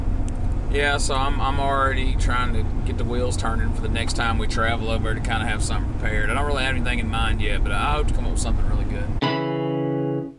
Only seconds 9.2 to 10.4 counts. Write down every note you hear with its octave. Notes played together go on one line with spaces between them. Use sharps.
C#3 E3 B5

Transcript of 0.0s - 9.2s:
Yeah, so I'm, I'm already trying to get the wheels turning for the next time we travel over to kind of have something prepared. I don't really have anything in mind yet, but I hope to come up with something really good.